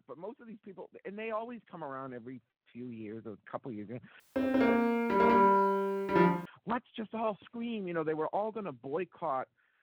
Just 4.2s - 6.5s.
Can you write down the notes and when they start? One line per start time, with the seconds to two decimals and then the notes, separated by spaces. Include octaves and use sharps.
4.36 C4
4.54 C4
4.61 A#3
5.10 G3
5.20 A#3
5.30 G3
6.09 G3
6.15 F3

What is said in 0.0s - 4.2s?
But most of these people, and they always come around every few years or a couple of years.